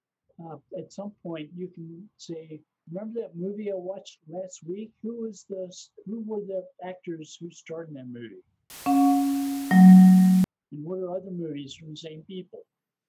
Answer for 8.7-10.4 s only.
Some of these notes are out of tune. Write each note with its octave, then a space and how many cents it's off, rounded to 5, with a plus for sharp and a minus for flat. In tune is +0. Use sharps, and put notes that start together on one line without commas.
C#4 +0 F#5 -40
F#3 +0 A3 +30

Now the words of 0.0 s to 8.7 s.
uh, at some point you can say, remember that movie I watched last week? Who was the who were the actors who starred in that movie,